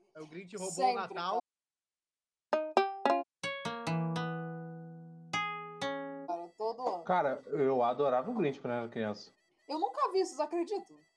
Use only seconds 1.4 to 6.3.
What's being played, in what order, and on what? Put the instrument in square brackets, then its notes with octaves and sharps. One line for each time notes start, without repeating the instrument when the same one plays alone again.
[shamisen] D#4
G4
C#4 F4
[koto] C#5
A#3
E3
B3
G#4
C#4